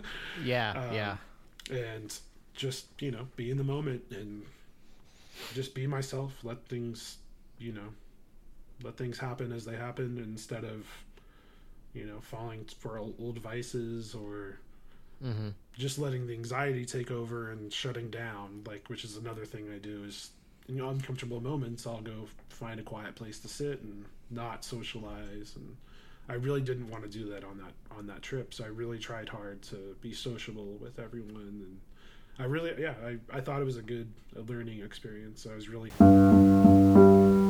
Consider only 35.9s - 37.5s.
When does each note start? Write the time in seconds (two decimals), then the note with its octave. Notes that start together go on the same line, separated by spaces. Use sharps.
36.00 G2
36.32 G2
36.64 G2
36.95 G3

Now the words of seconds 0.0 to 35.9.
Yeah. Um, yeah. and just you know be in the moment and just be myself let things you know let things happen as they happen instead of you know falling for old vices or Mm-hmm. just letting the anxiety take over and shutting down like which is another thing i do is in uncomfortable moments i'll go find a quiet place to sit and not socialize and i really didn't want to do that on that on that trip so i really tried hard to be sociable with everyone and i really yeah i, I thought it was a good learning experience i was really